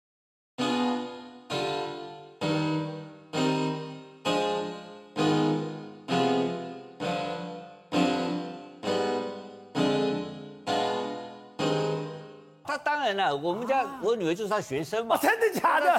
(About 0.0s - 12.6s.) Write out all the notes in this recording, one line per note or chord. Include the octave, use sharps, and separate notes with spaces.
B2 B3 D4 F4 G#4
D3 G3 D4 F4
G2 D#3 G3
D#3 G3 C4 D#4
F3 G#3 D4 G#4 C5
G#2 D#3 G#3 B3 F4
C3 F3 G#3 B3 F4
G2 D3 F3
G2 D3 F3 C4 G4
G#2 G3 B3
F2 D3 G#3 D4
B2 G#3 B3 D4 F4
G2 D#3 G#3 C4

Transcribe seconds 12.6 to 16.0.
她当然了，我们家我女儿就是她学生嘛。真的假的？